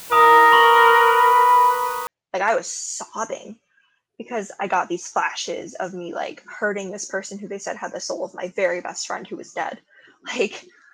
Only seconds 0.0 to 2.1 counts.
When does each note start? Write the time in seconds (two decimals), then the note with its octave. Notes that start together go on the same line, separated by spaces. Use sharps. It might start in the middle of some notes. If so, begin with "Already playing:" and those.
0.12 E4 A#4 A#5 D#6
0.52 B4 B5 C#6 F#7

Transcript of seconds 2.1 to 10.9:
like I was sobbing because I got these flashes of me like hurting this person who they said had the soul of my very best friend who was dead. Like,